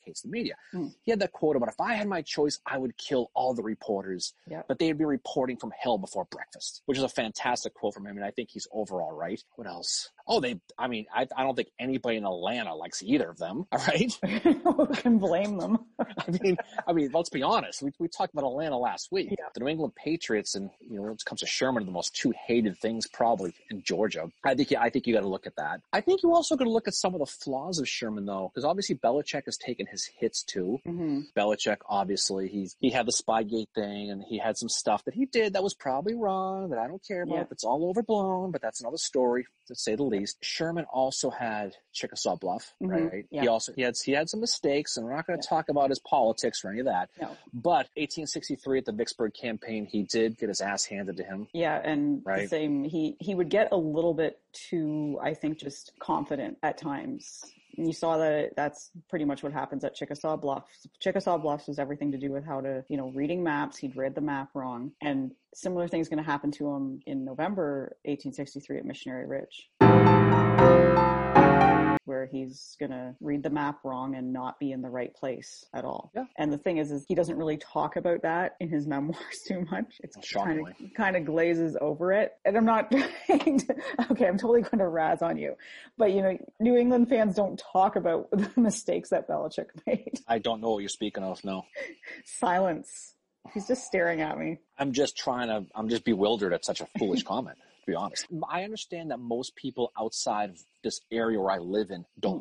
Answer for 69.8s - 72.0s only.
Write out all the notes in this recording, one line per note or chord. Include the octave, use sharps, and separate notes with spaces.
A#1 G#2 E3 G3 A5
A5
A#5
C2 C3 F3 A#5
A5
D#2 C#3 F#3 G#5
G5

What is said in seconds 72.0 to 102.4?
Where he's gonna read the map wrong and not be in the right place at all. Yeah. And the thing is, is he doesn't really talk about that in his memoirs too much. It's kind of kind of glazes over it. And I'm not trying to, okay, I'm totally going to razz on you. But you know, New England fans don't talk about the mistakes that Belichick made. I don't know what you're speaking of. No, Silence. He's just staring at me. I'm just trying to. I'm just bewildered at such a foolish comment. Be honest. I understand that most people outside of this area where I live in don't Mm.